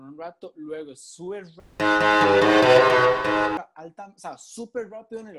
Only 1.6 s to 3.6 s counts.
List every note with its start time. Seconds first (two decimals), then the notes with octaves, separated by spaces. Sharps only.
1.80 G#2
2.00 G#2
2.21 G2
2.41 G#2
2.62 B2
2.76 C3
2.90 B2
3.25 G#2